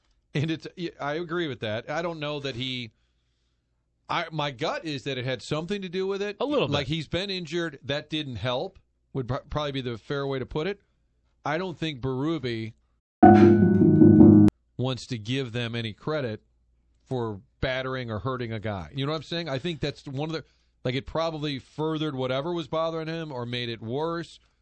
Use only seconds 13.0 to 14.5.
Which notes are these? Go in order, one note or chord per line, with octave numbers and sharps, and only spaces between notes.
G#2 F#5
G#2
F#3
D#3
G#2
G#2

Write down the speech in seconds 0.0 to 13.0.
and it's, I agree with that. I don't know that he, I my gut is that it had something to do with it. A little bit. Like he's been injured. That didn't help, would pro- probably be the fair way to put it. I don't think Berube